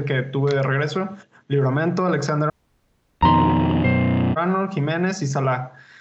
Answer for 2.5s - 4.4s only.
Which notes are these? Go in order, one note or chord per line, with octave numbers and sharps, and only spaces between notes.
F2 B2 D#3 A#5 C6
F#2 B2 C5